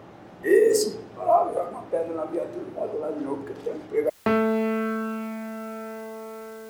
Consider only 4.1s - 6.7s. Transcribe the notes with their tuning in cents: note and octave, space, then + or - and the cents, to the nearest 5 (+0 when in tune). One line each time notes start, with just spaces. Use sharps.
A3 +5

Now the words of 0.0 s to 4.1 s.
Esse, ah, joga uma pedra na viatura volta lá de novo, porque tem um emprego